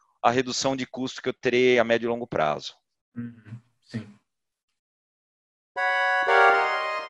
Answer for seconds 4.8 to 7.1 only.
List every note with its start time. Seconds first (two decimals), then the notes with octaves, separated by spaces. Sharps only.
5.77 C#5 F#5 B5
6.28 G4 A#4 C#5 D5 F5 F#5
6.53 D#5 C6